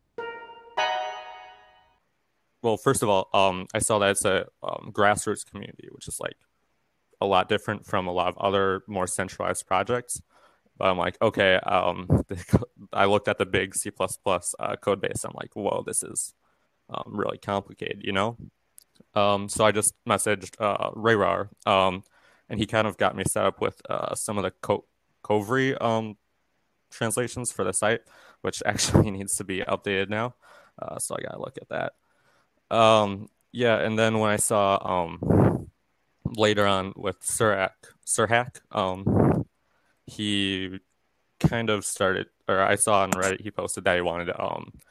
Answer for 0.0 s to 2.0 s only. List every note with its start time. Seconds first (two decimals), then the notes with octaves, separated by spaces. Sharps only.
0.18 A#4
0.77 D#5 F#5 G#5 A#5 B5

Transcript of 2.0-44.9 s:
well, first of all, um, I saw that it's a um, grassroots community, which is like a lot different from a lot of other more centralized projects. But I'm like, okay. Um, I looked at the big C++ uh, code base. I'm like, whoa, this is really complicated, you know. Um, so I just messaged uh, rehrar, um, and he kind of got me set up with uh, some of the Co- Kovri um, translations for the site, which actually needs to be updated now. Uh, so I got to look at that. Um, yeah, and then when I saw um, later on with SerHack, SerHack, um, he kind of started, or I saw on Reddit he posted that he wanted to um,